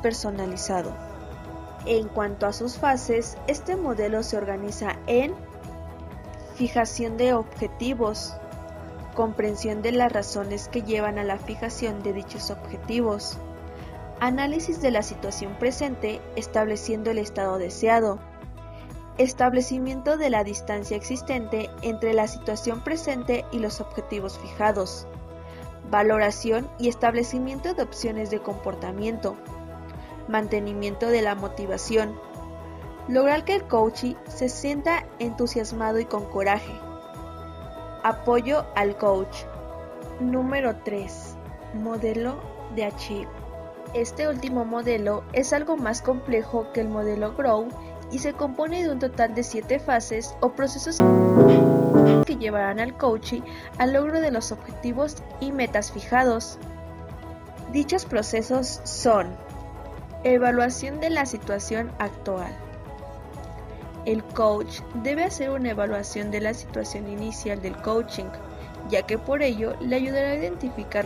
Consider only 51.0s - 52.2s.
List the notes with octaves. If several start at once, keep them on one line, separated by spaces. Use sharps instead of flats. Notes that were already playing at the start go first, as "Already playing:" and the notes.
Already playing: A2 F#3 B3 F#4
C#3 E3 G3 B3
D3 A3 D4 G4